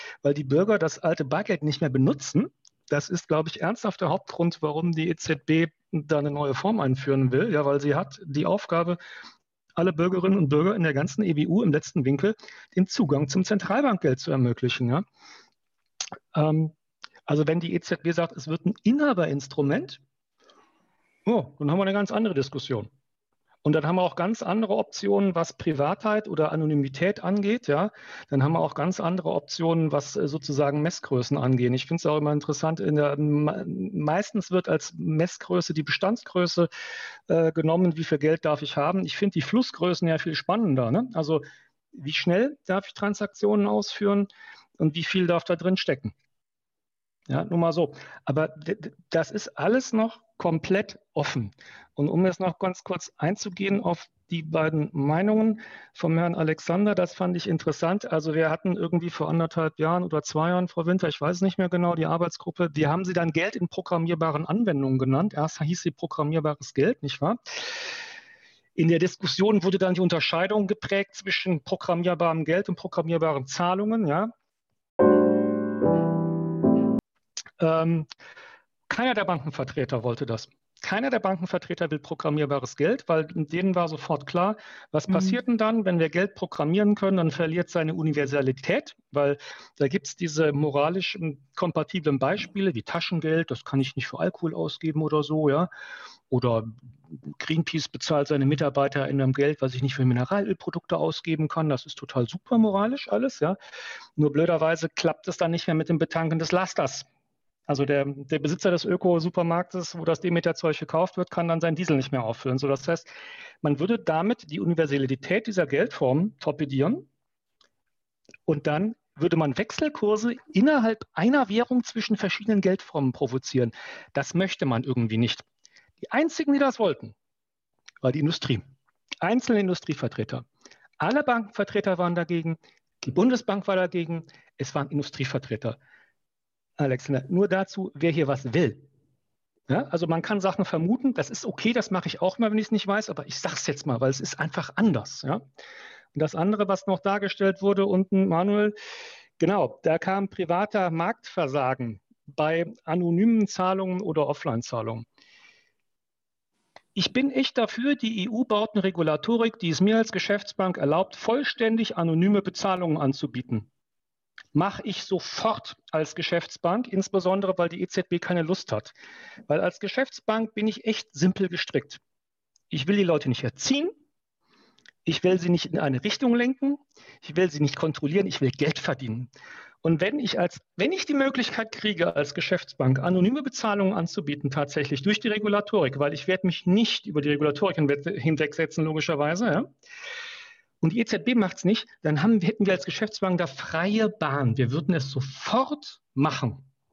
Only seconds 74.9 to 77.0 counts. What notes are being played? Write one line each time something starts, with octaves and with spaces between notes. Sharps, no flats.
A2 G3 D4 F#4 C5
E3 G3 B3
A2 G3 C4 E4 G4